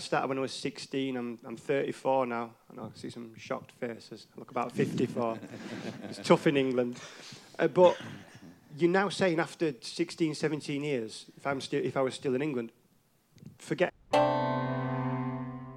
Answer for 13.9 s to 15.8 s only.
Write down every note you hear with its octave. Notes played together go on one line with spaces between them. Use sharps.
C3 A3 B3 C4 D4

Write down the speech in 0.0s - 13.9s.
started when I was 16, I'm, I'm 34 now. I know I see some shocked faces. I look about 54. it's tough in England. Uh, but you're now saying after 16, 17 years, if, I'm still, if I was still in England, forget